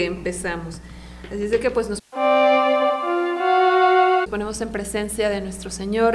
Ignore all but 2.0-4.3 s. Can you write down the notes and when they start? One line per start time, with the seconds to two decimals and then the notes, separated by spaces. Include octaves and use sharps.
2.15 C4 D5
3.04 F4
3.38 F#4 F5